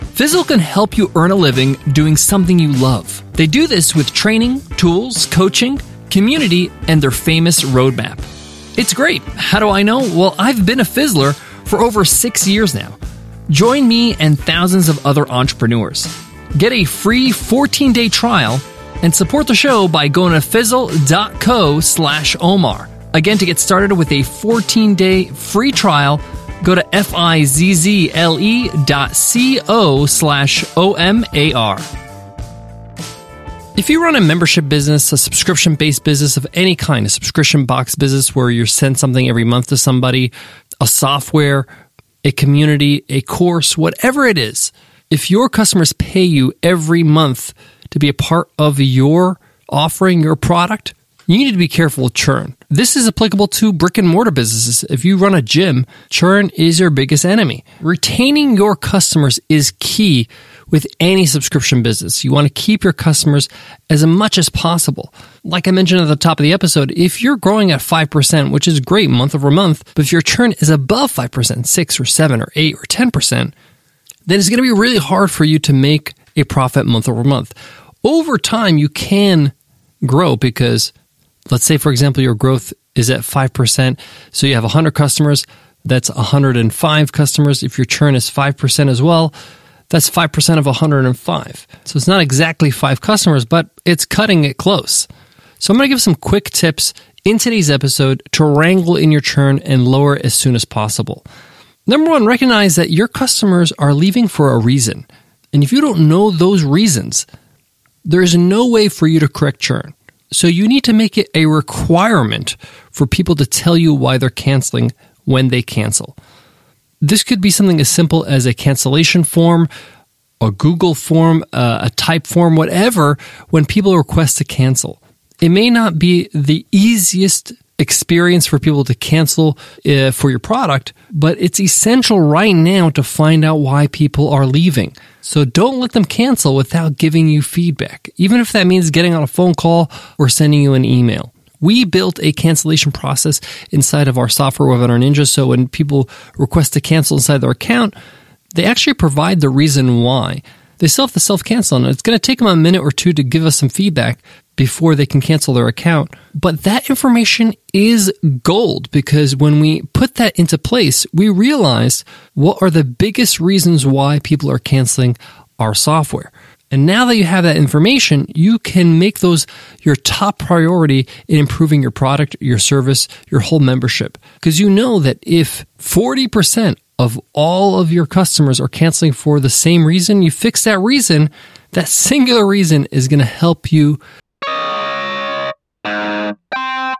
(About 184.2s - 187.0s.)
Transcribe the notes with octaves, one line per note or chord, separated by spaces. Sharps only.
C#5 D#5
G#2
G5 C6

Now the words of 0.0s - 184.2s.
Fizzle can help you earn a living doing something you love. They do this with training, tools, coaching, community, and their famous roadmap. It's great. How do I know? Well, I've been a Fizzler for over six years now. Join me and thousands of other entrepreneurs. Get a free 14 day trial and support the show by going to fizzle.co slash Omar. Again, to get started with a 14 day free trial, go to F-I-Z-Z-L-E dot C-O slash O-M-A-R. If you run a membership business, a subscription based business of any kind, a subscription box business where you send something every month to somebody, a software, a community, a course, whatever it is, if your customers pay you every month to be a part of your offering, your product, you need to be careful with churn. This is applicable to brick and mortar businesses. If you run a gym, churn is your biggest enemy. Retaining your customers is key with any subscription business. You want to keep your customers as much as possible. Like I mentioned at the top of the episode, if you're growing at 5%, which is great month over month, but if your churn is above 5%, 6 or 7 or 8 or 10%, then it's going to be really hard for you to make a profit month over month. Over time, you can grow because let's say, for example, your growth is at 5%. So you have 100 customers. That's 105 customers. If your churn is 5% as well, that's 5% of 105. So it's not exactly five customers, but it's cutting it close. So I'm going to give some quick tips in today's episode to wrangle in your churn and lower as soon as possible. Number one, recognize that your customers are leaving for a reason. And if you don't know those reasons, there is no way for you to correct churn. So you need to make it a requirement for people to tell you why they're canceling when they cancel. This could be something as simple as a cancellation form, a Google form, uh, a Typeform, whatever, when people request to cancel. It may not be the easiest experience for people to cancel uh, for your product, but it's essential right now to find out why people are leaving. So don't let them cancel without giving you feedback, even if that means getting on a phone call or sending you an email. We built a cancellation process inside of our software Webinar Ninja. So when people request to cancel inside their account, they actually provide the reason why. They still have to self cancel, and it's going to take them a minute or two to give us some feedback before they can cancel their account. But that information is gold because when we put that into place, we realize what are the biggest reasons why people are canceling our software. And now that you have that information, you can make those your top priority in improving your product, your service, your whole membership. Because you know that if 40% of all of your customers are canceling for the same reason, you fix that reason, that singular reason is going to help you